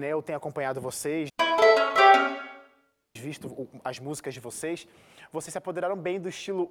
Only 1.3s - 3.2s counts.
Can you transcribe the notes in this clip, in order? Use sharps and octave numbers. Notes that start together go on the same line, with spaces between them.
E4
A4 E5
C#4
G4 C#5 E5
C#4